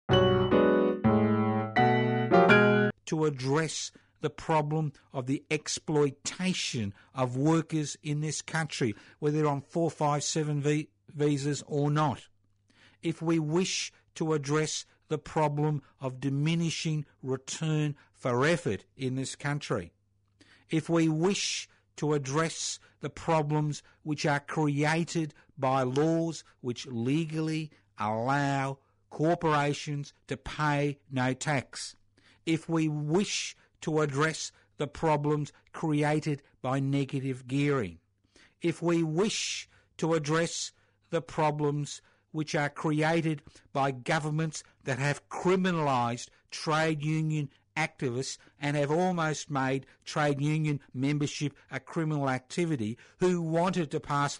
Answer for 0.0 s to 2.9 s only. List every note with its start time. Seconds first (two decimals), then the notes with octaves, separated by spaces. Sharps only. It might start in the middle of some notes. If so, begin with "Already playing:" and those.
0.09 B1 G2 F#4 C#5 F#7
0.51 F#3 G#3 B3 D4 F#4
1.04 A2 G#3
1.76 B2 A3 F#5 B6
2.31 F3 F#3 F4 G4 A#4
2.48 B2 G#3 F6 F#6 G#6 D7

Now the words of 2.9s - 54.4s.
to address the problem of the exploitation of workers in this country, whether they're on 457 v- visas or not. If we wish to address the problem of diminishing return for effort in this country. If we wish to address the problems which are created by laws which legally allow corporations to pay no tax. If we wish to address the problems created by negative gearing. If we wish to address the problems which are created by governments that have criminalised trade union activists and have almost made trade union membership a criminal activity who wanted to pass